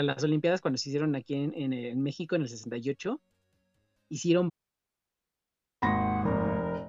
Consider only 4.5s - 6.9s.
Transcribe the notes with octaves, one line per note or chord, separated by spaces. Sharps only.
G#1 D#2 F#5 B5 C6 A#6
F1 A#4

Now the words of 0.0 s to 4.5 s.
las Olimpiadas, cuando se hicieron aquí en, en, México en el 68, hicieron